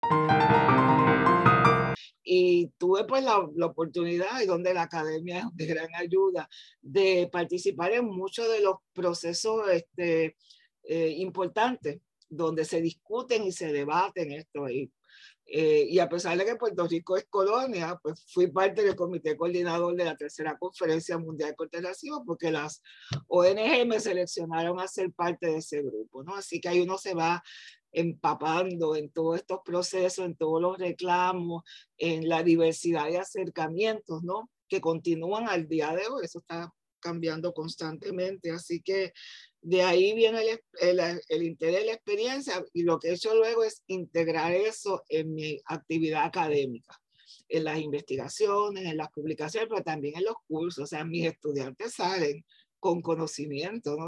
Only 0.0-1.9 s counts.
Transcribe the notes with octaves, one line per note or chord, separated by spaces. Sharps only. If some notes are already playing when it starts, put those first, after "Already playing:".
A#5
D#3 C6
C2 G5
A5
C2 A#5
C3 D6
C6
D#3 A#5
C6
C2
F3 C6
C2 D#6
C2 D6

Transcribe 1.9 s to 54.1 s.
Y tuve pues la, la oportunidad, y donde la academia es de gran ayuda, de participar en muchos de los procesos este, eh, importantes donde se discuten y se debaten esto. Y eh, y a pesar de que Puerto Rico es colonia, pues fui parte del comité coordinador de la tercera conferencia mundial contra el racismo porque las ONG me seleccionaron a ser parte de ese grupo, ¿no? Así que ahí uno se va empapando en todos estos procesos, en todos los reclamos, en la diversidad de acercamientos, ¿no? Que continúan al día de hoy, eso está cambiando constantemente, así que de ahí viene el, el, interés, la experiencia y lo que he hecho luego es integrar eso en mi actividad académica, en las investigaciones, en las publicaciones, pero también en los cursos. O sea, mis estudiantes salen con conocimiento, ¿no?